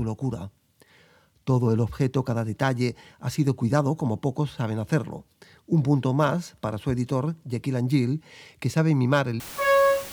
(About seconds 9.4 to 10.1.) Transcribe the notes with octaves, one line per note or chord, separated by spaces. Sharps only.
C#5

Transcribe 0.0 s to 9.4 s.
locura. Todo el objeto, cada detalle, ha sido cuidado como pocos saben hacerlo. Un punto más para su editor, Jekyll Jill, que sabe mimar el